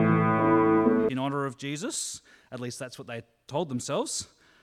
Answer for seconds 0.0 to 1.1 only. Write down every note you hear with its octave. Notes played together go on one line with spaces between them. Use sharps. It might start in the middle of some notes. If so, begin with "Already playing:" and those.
Already playing: A2 E3
E4
A3